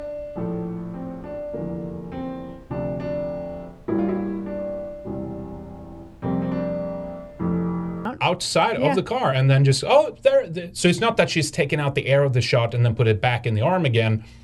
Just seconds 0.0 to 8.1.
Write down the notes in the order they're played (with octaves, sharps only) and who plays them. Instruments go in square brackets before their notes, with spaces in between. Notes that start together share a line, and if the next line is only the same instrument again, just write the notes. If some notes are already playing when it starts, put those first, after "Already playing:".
Already playing: [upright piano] D4
A#1 A2 F3 A3
C4
D4
F1 E2 D3 F3 A#3
C4
D2 C3 F3 D4
D4
A1 G2 E3 G3 A#3 E4
F4
E4
D4
E1 E2 C3 G3
F2 C3 G3 A#3 C4
C4
D4
F1 F2 E3 A3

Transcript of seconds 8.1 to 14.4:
of it outside Yeah. of the car, and then just oh there. The, so it's not that she's taken out the air of the shot and then put it back in the arm again